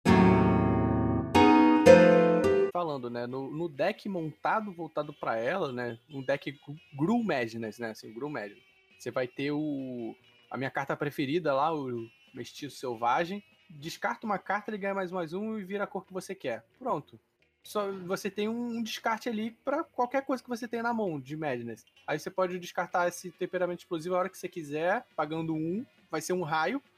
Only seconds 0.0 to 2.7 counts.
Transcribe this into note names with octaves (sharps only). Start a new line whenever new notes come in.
D#2 A2 C3 F#3 A3 C#4
B3 C#4 D#4 G#4
F3 A3 D#4 F4 B4 C5
G4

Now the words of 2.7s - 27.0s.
falando, né? No, no deck montado, voltado pra ela, né? Um deck Gru- Madness, né? Assim, Gru Madness. Você vai ter o... A minha carta preferida lá, o Mestiço Selvagem. Descarta uma carta, ele ganha mais mais um e vira a cor que você quer. Pronto. Só você tem um descarte ali pra qualquer coisa que você tem na mão de Madness. Aí você pode descartar esse temperamento explosivo a hora que você quiser, pagando um. Vai ser um raio,